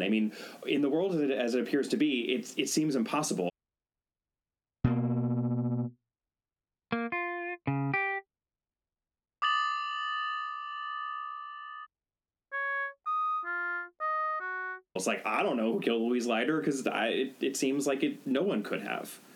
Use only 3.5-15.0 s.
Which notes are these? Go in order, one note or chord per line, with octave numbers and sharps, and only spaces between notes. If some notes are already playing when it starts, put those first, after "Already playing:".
B2 A#3
A#3
F4
C#3
G4
D6 D#6 A6 F#7
C#5
D#6
F4
D#5
F#4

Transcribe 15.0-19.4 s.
It's like I don't know who killed Louise Leidner because it, it seems like it no one could have.